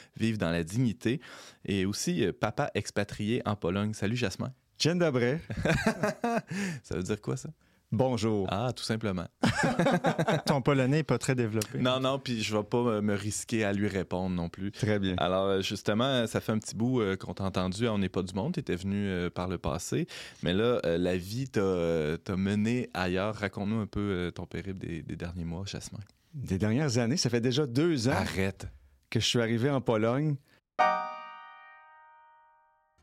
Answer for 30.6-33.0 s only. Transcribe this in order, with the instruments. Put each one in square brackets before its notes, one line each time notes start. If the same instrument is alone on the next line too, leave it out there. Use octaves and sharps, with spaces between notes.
[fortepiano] D#5 F#5 G5 A#5 D6 D#6